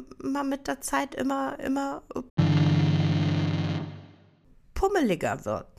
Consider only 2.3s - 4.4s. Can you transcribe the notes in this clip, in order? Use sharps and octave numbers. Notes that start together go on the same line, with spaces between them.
G2 D3 E3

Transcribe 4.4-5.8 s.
pummeliger wird.